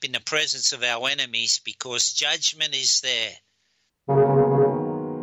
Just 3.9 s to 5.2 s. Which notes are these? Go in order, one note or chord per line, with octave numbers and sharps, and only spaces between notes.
C#3 F#3 A#3
C#3 G#3 B3
C#3
D#3 F#3